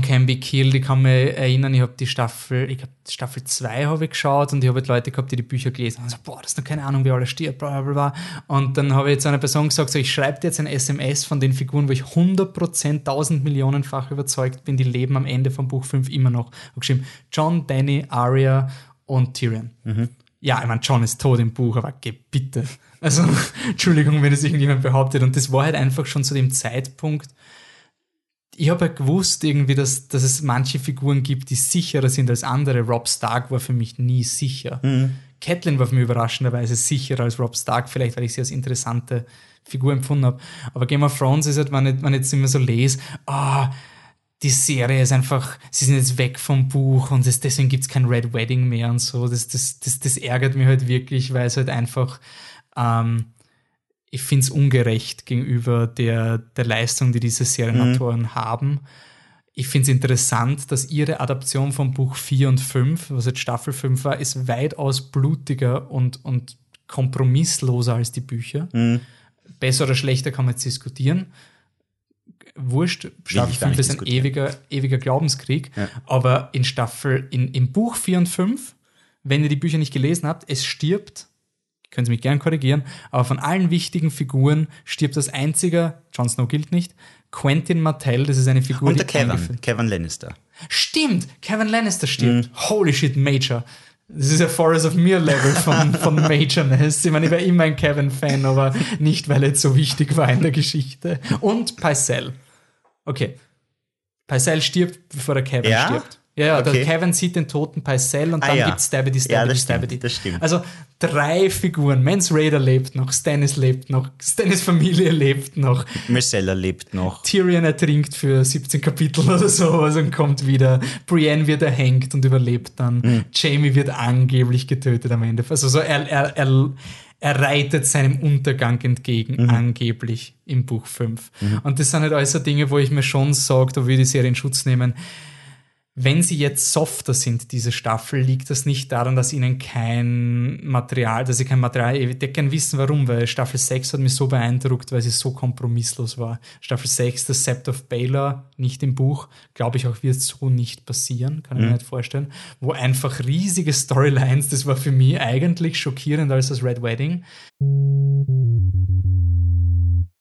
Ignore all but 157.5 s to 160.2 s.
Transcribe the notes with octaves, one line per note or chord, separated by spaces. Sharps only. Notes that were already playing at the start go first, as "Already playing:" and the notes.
C#3
C3
A#2
F#2
F#2
F#2
F#2
F2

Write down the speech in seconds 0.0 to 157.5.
Can Be Killed. Ich kann mich erinnern, ich habe die Staffel, ich glaube Staffel 2 habe ich geschaut und ich habe halt Leute gehabt, die die Bücher gelesen haben. So, boah, das ist noch keine Ahnung, wie alles stirbt, bla bla bla. Und dann habe ich jetzt einer Person gesagt, so, ich schreibe dir jetzt ein SMS von den Figuren, wo ich 100%, 1000 Millionenfach überzeugt bin, die leben am Ende von Buch 5 immer noch. Ich geschrieben, John, Danny, Arya und Tyrion. Mhm. Ja, ich meine, John ist tot im Buch, aber geh bitte. Also, Entschuldigung, wenn es irgendjemand behauptet. Und das war halt einfach schon zu dem Zeitpunkt, ich habe ja gewusst irgendwie, dass, dass es manche Figuren gibt, die sicherer sind als andere. Rob Stark war für mich nie sicher. Mhm. Catelyn war für mich überraschenderweise sicherer als Rob Stark, vielleicht weil ich sie als interessante Figur empfunden habe. Aber Game of Thrones ist halt, wenn ich, wenn ich jetzt immer so lese, ah, die Serie ist einfach, sie sind jetzt weg vom Buch und das, deswegen gibt's kein Red Wedding mehr und so. Das, das, das, das ärgert mich halt wirklich, weil es halt einfach ähm, ich finde es ungerecht gegenüber der, der Leistung, die diese Serienautoren mhm. haben. Ich finde es interessant, dass ihre Adaption von Buch 4 und 5, was jetzt Staffel 5 war, ist weitaus blutiger und, und kompromissloser als die Bücher. Mhm. Besser oder schlechter kann man jetzt diskutieren. Wurscht, Staffel 5 ist ein ewiger, ewiger Glaubenskrieg. Ja. Aber in Staffel, in, in Buch 4 und 5, wenn ihr die Bücher nicht gelesen habt, es stirbt können Sie mich gern korrigieren, aber von allen wichtigen Figuren stirbt das einzige, Jon Snow gilt nicht, Quentin Martell, das ist eine Figur, Und der Kevin, Kevin Lannister. Stimmt, Kevin Lannister stirbt. Mhm. Holy shit, Major. Das ist ja Forest of Mir Level von, von Majorness. Ich meine, ich war immer ein Kevin-Fan, aber nicht, weil er jetzt so wichtig war in der Geschichte. Und Pycelle. Okay. Pycelle stirbt, bevor der Kevin ja? stirbt. Ja, ja, okay. Kevin sieht den toten Pycelle und ah, dann ja. gibt's Stabity, Stabity, ja, das Stabity. Stimmt, das stimmt. Also drei Figuren. Mans Raider lebt noch, Stannis lebt noch, Stannis Familie lebt noch. Marcella lebt noch. Tyrion ertrinkt für 17 Kapitel oder sowas und kommt wieder. Brienne wird erhängt und überlebt dann. Mhm. Jamie wird angeblich getötet am Ende. Also so, er, er, er, er reitet seinem Untergang entgegen, mhm. angeblich im Buch 5. Mhm. Und das sind halt alles so Dinge, wo ich mir schon sage, da würde ich die Serie in Schutz nehmen wenn sie jetzt softer sind, diese Staffel, liegt das nicht daran, dass ihnen kein Material, dass sie kein Material, ich würde gerne wissen, warum, weil Staffel 6 hat mich so beeindruckt, weil sie so kompromisslos war. Staffel 6, das Sept of Baylor, nicht im Buch, glaube ich auch, wird so nicht passieren, kann ich mhm. mir nicht vorstellen, wo einfach riesige Storylines, das war für mich eigentlich schockierender als das Red Wedding,